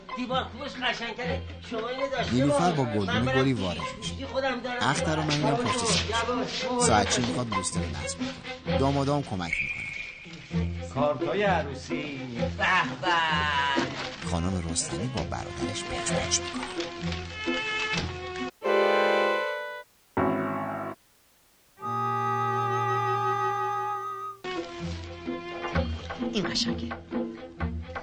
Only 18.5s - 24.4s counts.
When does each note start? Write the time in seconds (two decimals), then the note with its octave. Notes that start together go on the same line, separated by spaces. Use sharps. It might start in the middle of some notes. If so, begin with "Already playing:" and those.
18.65 G#3 F4 G4 A4 B4 C5 D5
20.17 G#1 E3 C#4 E4 F#4
21.82 A#2 G4 G#5 D#6